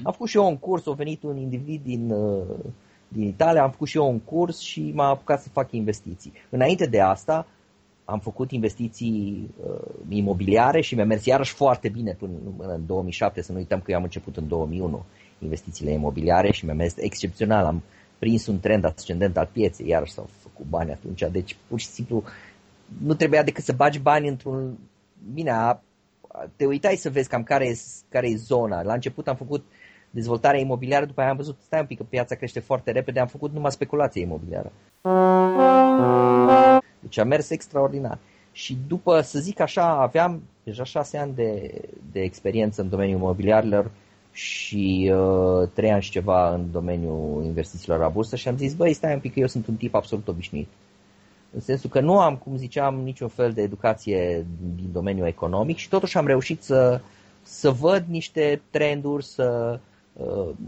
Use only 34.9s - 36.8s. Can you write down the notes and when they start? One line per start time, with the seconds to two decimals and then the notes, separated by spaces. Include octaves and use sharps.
35.06 F#3
35.56 C4
35.99 B2
36.48 C4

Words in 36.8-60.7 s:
Deci a mers extraordinar. Și după, să zic așa, aveam deja șase ani de, de experiență în domeniul imobiliarilor și uh, trei ani și ceva în domeniul investițiilor la bursă și am zis, băi, stai un pic că eu sunt un tip absolut obișnuit. În sensul că nu am, cum ziceam, niciun fel de educație din domeniul economic și totuși am reușit să, să văd niște trenduri, să uh,